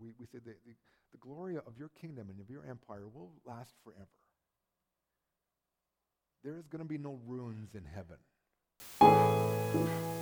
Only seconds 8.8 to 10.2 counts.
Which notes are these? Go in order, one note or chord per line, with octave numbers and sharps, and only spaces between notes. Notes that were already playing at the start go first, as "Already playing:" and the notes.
A2 E3 G#4 G#5
E3